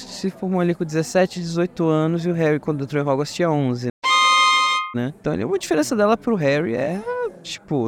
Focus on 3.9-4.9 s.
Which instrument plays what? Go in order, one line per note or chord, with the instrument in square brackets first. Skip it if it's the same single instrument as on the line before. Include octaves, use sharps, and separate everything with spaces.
[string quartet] C6 D#6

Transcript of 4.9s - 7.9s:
né? Então ali, uma diferença dela pro Harry é, tipo,